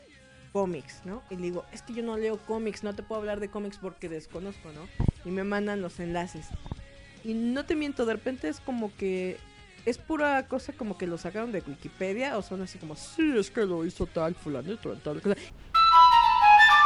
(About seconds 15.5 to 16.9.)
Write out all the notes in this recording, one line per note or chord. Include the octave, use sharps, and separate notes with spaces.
E6
B5
A#5
A5
G#5
A6
D6